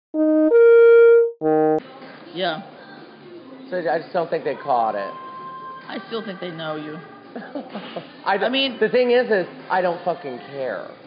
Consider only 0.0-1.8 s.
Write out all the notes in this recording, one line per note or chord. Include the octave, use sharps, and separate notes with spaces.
D#4
A#4
D#3